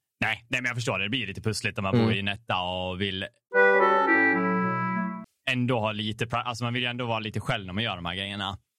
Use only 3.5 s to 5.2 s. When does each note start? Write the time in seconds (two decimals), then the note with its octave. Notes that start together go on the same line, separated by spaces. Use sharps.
3.53 G3 G4 B4
3.74 C#4
3.80 F#4 A4
3.94 C#4
4.07 E4 G4
4.14 A2
4.33 F#3 E4
4.53 B2
4.73 F#3
4.93 A3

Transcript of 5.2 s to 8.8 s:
ändå ha lite... Alltså man vill ju ändå vara lite själv när man gör de här grejerna.